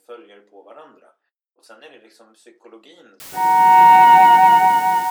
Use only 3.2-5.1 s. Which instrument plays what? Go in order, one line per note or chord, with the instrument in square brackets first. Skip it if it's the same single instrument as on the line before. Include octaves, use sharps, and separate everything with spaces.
[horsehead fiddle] F#5 A#5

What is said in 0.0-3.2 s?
följer på varandra. Och sen är det liksom psykologin